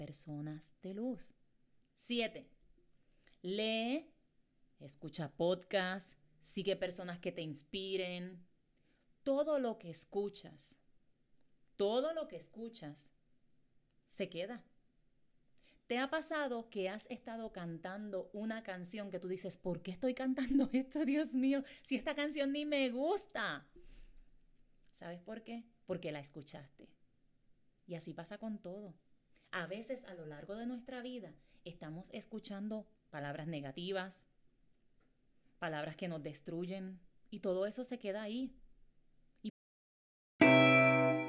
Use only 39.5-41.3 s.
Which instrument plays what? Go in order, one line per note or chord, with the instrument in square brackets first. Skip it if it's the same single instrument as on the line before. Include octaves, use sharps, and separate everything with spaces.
[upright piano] C3 [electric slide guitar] D#4 B4 C#5 [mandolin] E5 [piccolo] D7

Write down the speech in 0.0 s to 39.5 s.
personas de luz. 7. Lee, escucha podcasts, sigue personas que te inspiren. Todo lo que escuchas, todo lo que escuchas, se queda. ¿Te ha pasado que has estado cantando una canción que tú dices, ¿por qué estoy cantando esto, Dios mío? Si esta canción ni me gusta. ¿Sabes por qué? Porque la escuchaste. Y así pasa con todo. A veces a lo largo de nuestra vida estamos escuchando palabras negativas, palabras que nos destruyen, y todo eso se queda ahí. Y